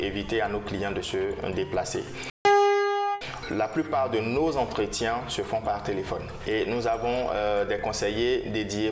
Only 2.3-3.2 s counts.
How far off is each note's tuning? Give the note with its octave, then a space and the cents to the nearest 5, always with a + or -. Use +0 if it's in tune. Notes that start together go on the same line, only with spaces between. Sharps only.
G#4 -45